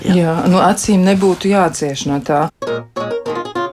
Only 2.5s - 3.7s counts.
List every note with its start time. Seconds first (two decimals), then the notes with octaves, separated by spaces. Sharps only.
2.62 C#5
2.67 A#2 G#3 A#4
2.96 A#2 C#5
3.00 G#3
3.11 A#4
3.26 D#2 D#3 G#3 A#4
3.35 F4
3.45 G#4
3.55 C#3 F4